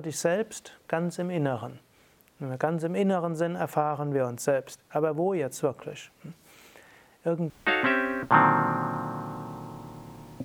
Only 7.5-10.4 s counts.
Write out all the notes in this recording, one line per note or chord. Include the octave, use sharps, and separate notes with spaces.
D#4 F#4 A4 C#5 F5
C4 C#4 G4 E5
A#2 D3 D#3 F#3 C4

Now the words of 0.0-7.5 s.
dich selbst, ganz im Inneren. Wenn wir ganz im Inneren sind, erfahren wir uns selbst. Aber wo jetzt wirklich? Irgendein